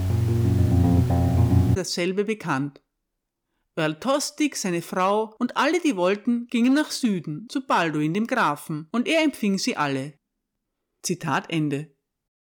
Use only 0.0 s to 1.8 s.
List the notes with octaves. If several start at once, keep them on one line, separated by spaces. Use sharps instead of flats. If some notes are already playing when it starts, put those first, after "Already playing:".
Already playing: F#2
A#2
A#2
F#2
F2
F2
F2
B2
F2
F#2
A#2
F#2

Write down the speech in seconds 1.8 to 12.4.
dasselbe bekannt. Earl Tostig, seine Frau und alle, die wollten, gingen nach Süden, zu Balduin, dem Grafen, und er empfing sie alle. Zitat Ende.